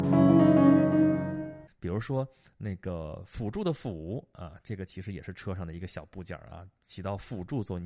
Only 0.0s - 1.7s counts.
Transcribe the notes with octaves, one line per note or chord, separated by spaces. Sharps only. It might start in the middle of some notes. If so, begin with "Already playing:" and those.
Already playing: F#2 C#3 E3
C#4 E4
E4
D#4
C#4
D#4
D#4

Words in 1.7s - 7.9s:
比如说那个辅助的辅啊，这个其实也是车上的一个小部件啊，起到辅助作用。